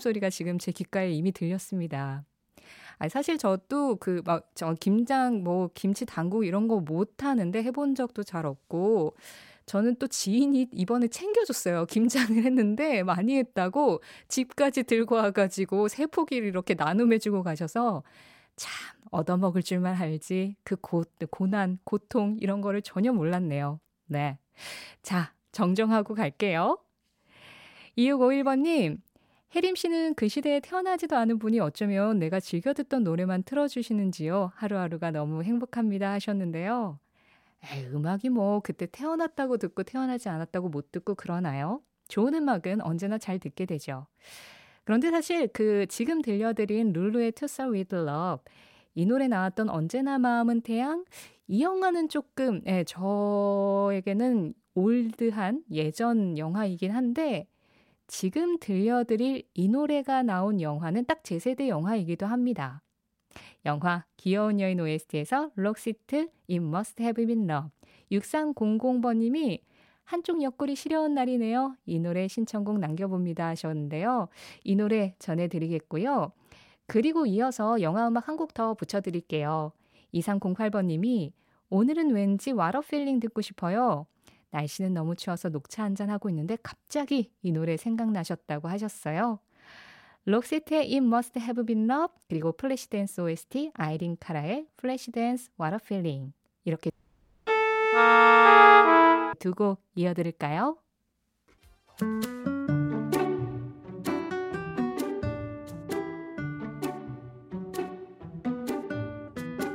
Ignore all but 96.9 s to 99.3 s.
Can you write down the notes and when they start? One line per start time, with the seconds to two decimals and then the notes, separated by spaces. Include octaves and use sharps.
97.47 A4
97.95 A#3
98.45 G#4
98.85 E4